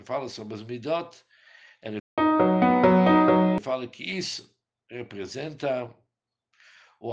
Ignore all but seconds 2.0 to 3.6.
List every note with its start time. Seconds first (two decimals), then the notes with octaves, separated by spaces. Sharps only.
2.18 D#4
2.40 F#3
2.62 B3
2.84 F#3
3.06 D#4
3.28 F#3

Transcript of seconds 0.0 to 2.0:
fala sobre os midot, ele